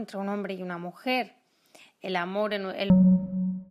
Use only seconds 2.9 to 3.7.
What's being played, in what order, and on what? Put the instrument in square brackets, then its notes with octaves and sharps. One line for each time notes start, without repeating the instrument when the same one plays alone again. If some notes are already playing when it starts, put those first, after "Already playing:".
Already playing: [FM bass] F#3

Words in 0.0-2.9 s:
Entre un hombre y una mujer. El amor en,